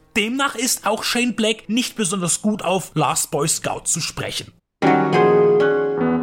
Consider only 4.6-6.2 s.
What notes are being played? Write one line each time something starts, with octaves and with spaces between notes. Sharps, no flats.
D#3 F#3 G3 C#4 F#4
A#2 F3 B3 G#4 C5
C#4 D5 F#6
E2 B3